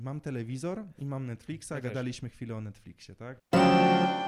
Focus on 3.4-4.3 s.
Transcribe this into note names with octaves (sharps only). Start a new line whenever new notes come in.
D2 C#3 F3 F#3 D4 G5 E7